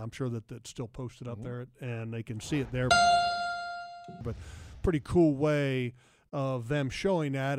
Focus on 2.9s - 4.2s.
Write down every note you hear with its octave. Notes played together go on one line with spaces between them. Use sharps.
F5